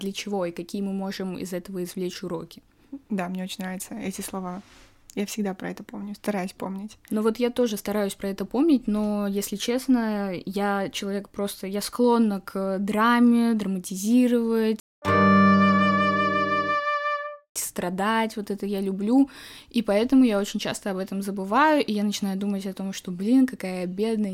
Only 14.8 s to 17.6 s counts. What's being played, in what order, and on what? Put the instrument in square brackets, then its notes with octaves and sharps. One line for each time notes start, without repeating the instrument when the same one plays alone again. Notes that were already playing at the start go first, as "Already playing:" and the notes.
[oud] G2 D#3 [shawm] D5